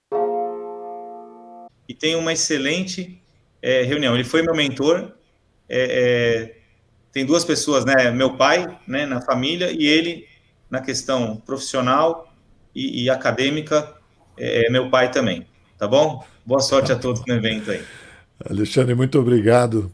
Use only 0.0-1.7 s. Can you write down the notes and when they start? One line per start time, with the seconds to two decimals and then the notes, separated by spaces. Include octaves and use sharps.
0.12 F3 A#3 G#4 A4 F5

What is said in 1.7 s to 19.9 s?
e tem uma excelente é, reunião. Ele foi meu mentor, é, é, tem duas pessoas, né, meu pai, né, na família, e ele na questão profissional e, e acadêmica, é, é meu pai também, tá bom? Boa sorte a todos no evento aí. Alexandre, muito obrigado.